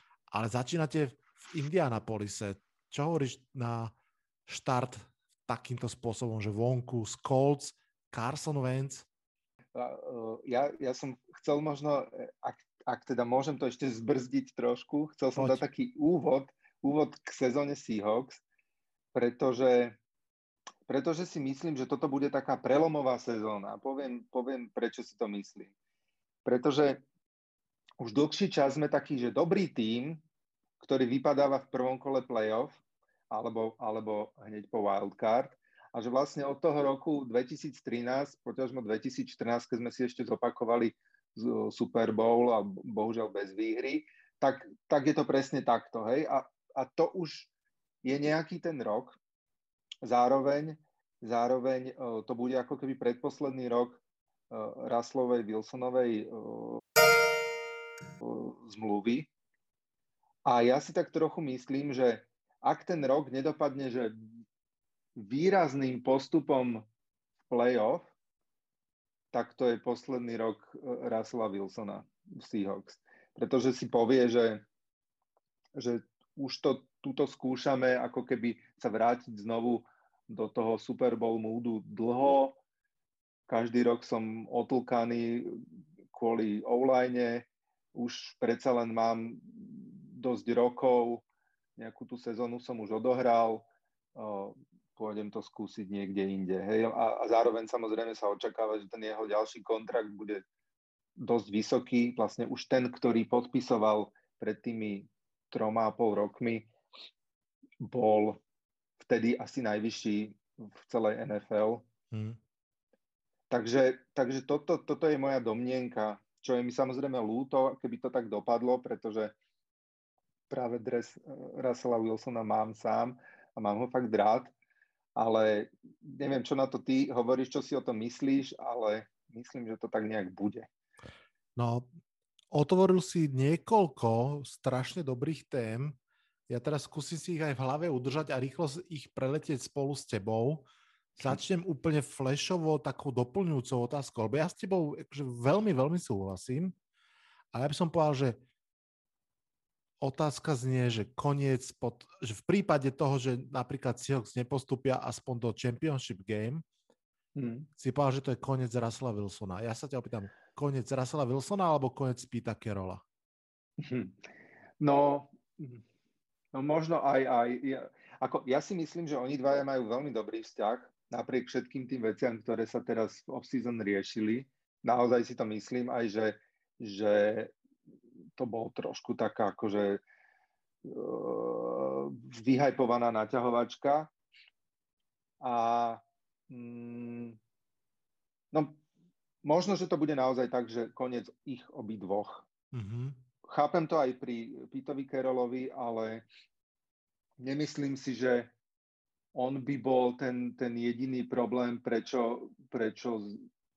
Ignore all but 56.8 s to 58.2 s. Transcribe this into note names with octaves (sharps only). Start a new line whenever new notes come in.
A#4 D#5 F5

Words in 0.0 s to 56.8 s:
Ale začínate v Indianapolise. Čo hovoríš na štart takýmto spôsobom, že vonku z Colts, Carson Wentz. Ja, ja som chcel možno, ak, ak teda môžem to ešte zbrzdiť trošku, chcel som Poď. dať taký úvod, úvod k sezóne Seahawks, pretože, pretože si myslím, že toto bude taká prelomová sezóna. Poviem, poviem, prečo si to myslím. Pretože už dlhší čas sme taký, že dobrý tím, ktorý vypadáva v prvom kole playoff, alebo, alebo hneď po wildcard. A že vlastne od toho roku 2013, poťažmo 2014, keď sme si ešte zopakovali Super Bowl a bohužiaľ bez výhry, tak, tak je to presne takto. Hej? A, a to už je nejaký ten rok. Zároveň, zároveň to bude ako keby predposledný rok Raslovej Wilsonovej